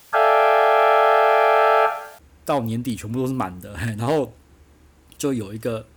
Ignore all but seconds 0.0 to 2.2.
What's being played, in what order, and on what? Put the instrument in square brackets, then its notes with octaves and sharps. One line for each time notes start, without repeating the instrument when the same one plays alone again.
[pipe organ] A4 D5 E5 F5 G5 G#5